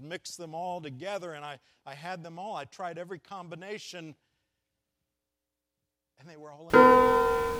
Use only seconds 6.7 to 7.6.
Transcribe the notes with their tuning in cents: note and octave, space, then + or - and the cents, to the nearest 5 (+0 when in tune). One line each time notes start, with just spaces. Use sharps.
B3 +45 A#4 -10